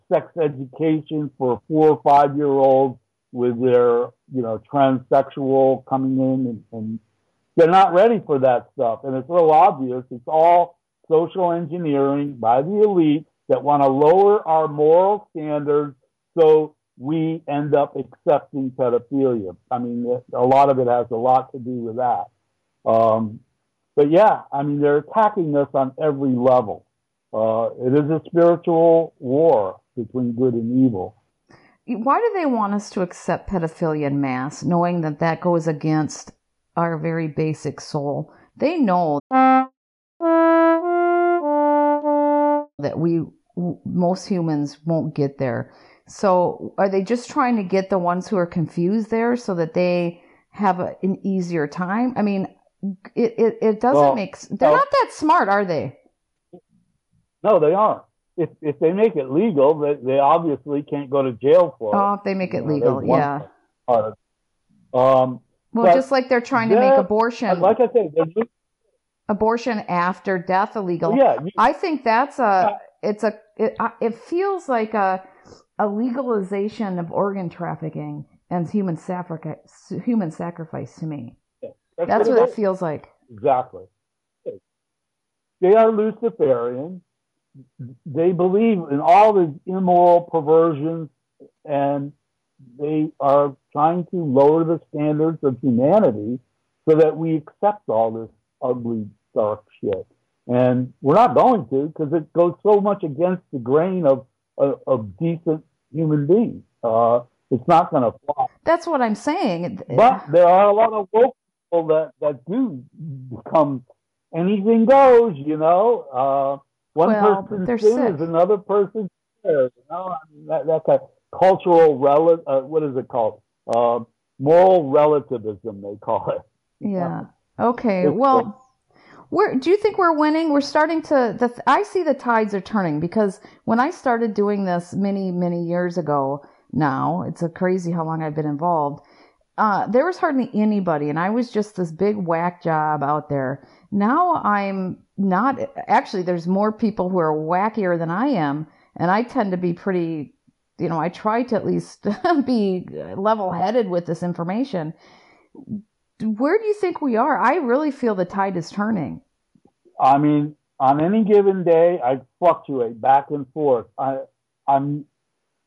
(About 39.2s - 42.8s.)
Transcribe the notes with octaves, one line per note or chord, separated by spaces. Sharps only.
C4
E4
F4
D4
D4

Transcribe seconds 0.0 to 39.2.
sex education for four or five year olds with their you know transsexual coming in and, and they're not ready for that stuff, and it's real obvious. It's all social engineering by the elite that want to lower our moral standards so we end up accepting pedophilia. I mean, a lot of it has a lot to do with that. Um, but yeah, I mean, they're attacking us on every level. Uh, it is a spiritual war between good and evil. Why do they want us to accept pedophilia in mass, knowing that that goes against our very basic soul? They know